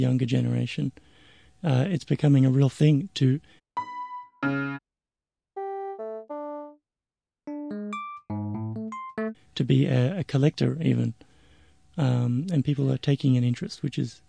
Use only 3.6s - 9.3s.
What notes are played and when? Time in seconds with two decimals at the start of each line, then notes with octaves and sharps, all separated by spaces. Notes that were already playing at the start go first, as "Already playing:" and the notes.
3.77 B5
4.43 C#3
5.57 G4
5.98 A3
6.30 D4
7.47 D4
7.71 G#3
7.93 D6
8.30 G#2
8.55 A2
8.76 A3
8.92 C6
9.17 A3